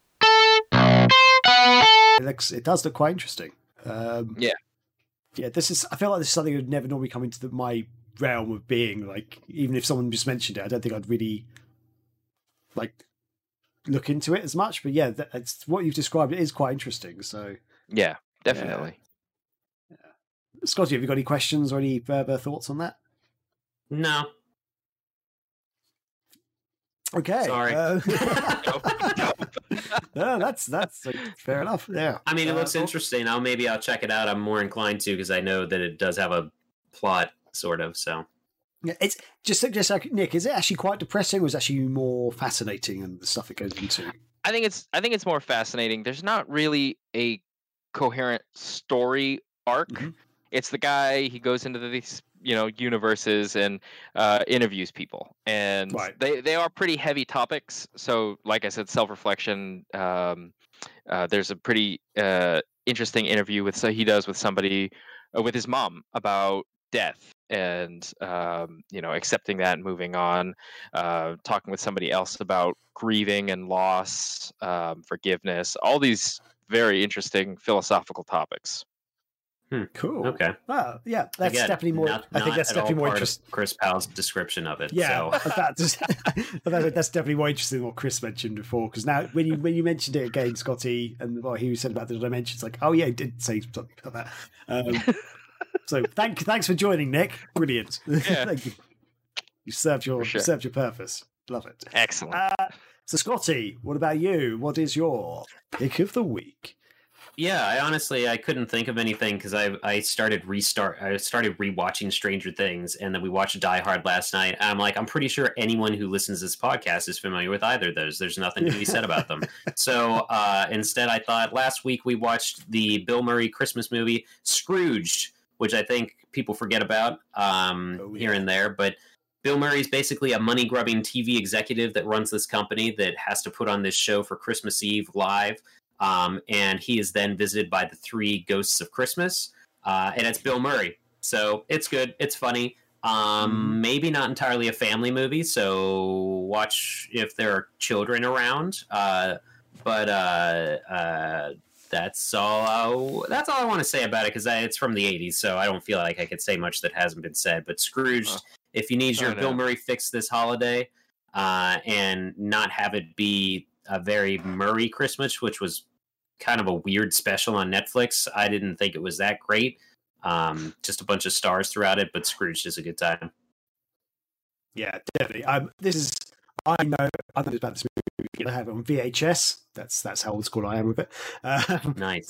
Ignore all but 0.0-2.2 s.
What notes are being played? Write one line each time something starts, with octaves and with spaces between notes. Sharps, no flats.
A4
B1
C5
B3 F#5
A4